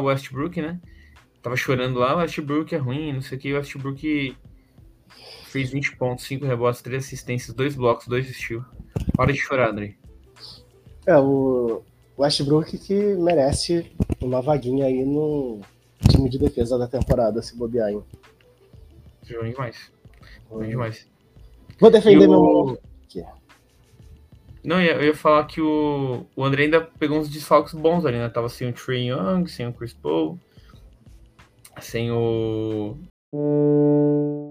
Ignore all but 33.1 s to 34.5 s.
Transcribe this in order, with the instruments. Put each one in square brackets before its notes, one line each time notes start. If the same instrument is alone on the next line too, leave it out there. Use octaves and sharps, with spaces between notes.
[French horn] D3